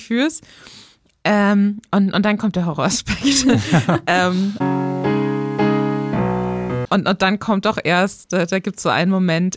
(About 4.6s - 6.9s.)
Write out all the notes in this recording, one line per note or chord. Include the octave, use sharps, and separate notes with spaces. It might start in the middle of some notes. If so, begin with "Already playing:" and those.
Already playing: C#3 F#3 C#4
C#3 G#3 D#4 G#4
C#3 G#3 D#4 G#4
B1 B2 F#3
B2